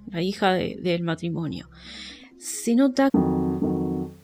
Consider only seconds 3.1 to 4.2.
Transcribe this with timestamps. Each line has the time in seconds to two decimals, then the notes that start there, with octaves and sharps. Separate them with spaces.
3.14 F2 D#3 F#3
3.61 F2 D#3 F#3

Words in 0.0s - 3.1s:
la hija del matrimonio se nota